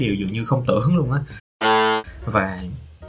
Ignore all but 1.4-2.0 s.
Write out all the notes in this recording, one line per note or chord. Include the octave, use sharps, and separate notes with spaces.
A2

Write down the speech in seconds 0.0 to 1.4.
điều dường như không tưởng luôn á.